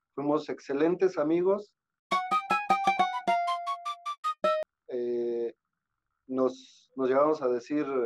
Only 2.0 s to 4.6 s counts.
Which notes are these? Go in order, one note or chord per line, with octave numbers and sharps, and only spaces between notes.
F#5 C#6
G5 D#6
G#5 E6
G5 D#6
D6
G5
F#5 C#6
B5
F5 A#5
C6
C#6
D6
D6
D#6
D#5 E6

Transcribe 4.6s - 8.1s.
eh, nos, nos llevamos a decir